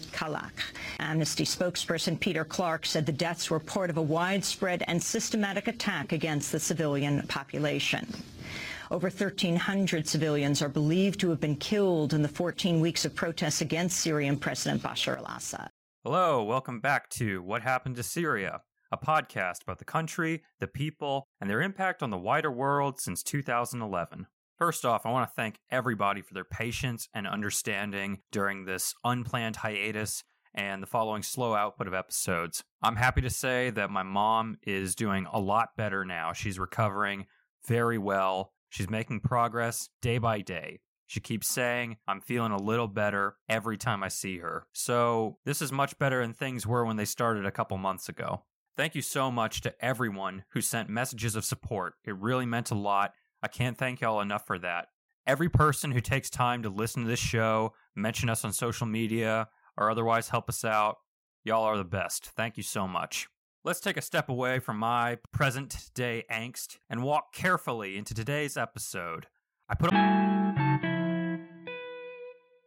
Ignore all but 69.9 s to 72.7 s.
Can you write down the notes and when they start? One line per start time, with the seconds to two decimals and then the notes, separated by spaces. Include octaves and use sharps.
69.91 G3 A3 A#3 E4 F#4 G#5
70.56 C#3 F#3 D#4 A5
70.83 F3 E4 E5
71.67 B4